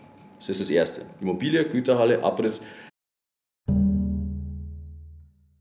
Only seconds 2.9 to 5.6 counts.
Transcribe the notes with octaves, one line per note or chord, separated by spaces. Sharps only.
D#2 C#3 G3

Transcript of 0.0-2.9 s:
Das ist das Erste. Immobilie, Güterhalle, Abriss